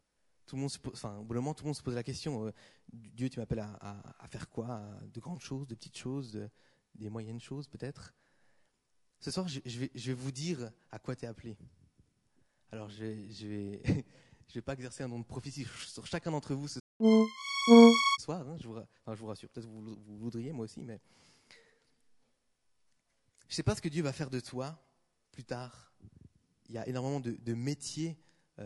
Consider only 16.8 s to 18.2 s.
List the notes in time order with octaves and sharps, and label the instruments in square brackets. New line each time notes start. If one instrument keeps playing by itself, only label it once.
[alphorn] A3 [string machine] C6
[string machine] C#6
[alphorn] A#3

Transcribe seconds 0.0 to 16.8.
Tout le monde enfin, au bout d'un moment, tout le monde se pose la question euh, Dieu, tu m'appelles à, faire quoi? De grandes choses, de petites choses, de, des moyennes choses peut-être? Ce soir, je vais, vous dire à quoi tu es appelé. Alors, je je vais, pas exercer un nom de prophétie sur chacun d'entre vous ce